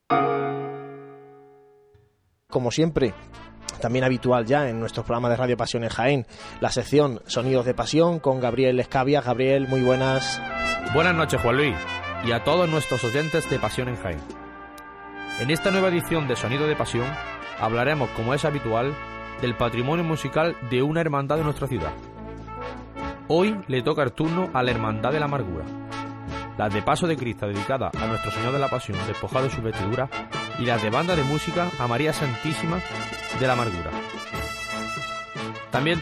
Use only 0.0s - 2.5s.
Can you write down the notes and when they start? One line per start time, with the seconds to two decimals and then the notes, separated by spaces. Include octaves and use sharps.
0.10 C#3 A#4 F5 F#5 D6 D#6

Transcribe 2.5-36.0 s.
como siempre también habitual ya en nuestros programas de Radio Pasión en Jaén, la sección Sonidos de Pasión con Gabriel Escavia. Gabriel, muy buenas. Buenas noches, Juan Luis, y a todos nuestros oyentes de Pasión en Jaén. En esta nueva edición de Sonido de Pasión hablaremos, como es habitual, del patrimonio musical de una hermandad de nuestra ciudad. Hoy le toca el turno a la Hermandad de la Amargura, las de Paso de Cristo dedicada a Nuestro Señor de la Pasión despojado de sus vestiduras y las de banda de música a María Santísima de la Amargura. También